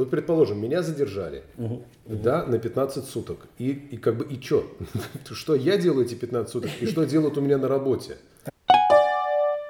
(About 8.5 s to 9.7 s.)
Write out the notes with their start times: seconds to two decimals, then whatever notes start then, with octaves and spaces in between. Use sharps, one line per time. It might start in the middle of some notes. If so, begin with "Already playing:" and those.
8.70 F#5 G#5
8.90 D5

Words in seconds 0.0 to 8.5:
Вот, предположим, меня задержали, угу. Да, на 15 суток. И, и как бы, и что? Что я делаю эти 15 суток? И что делают у меня на работе?